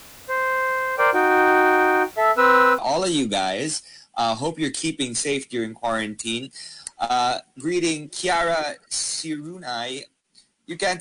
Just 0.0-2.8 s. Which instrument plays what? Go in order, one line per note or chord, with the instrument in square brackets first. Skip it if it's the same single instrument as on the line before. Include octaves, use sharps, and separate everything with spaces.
[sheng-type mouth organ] C5
A#4 C5 D5 G5
D#4 F#4 G5
A4 E5
C4 B4 E6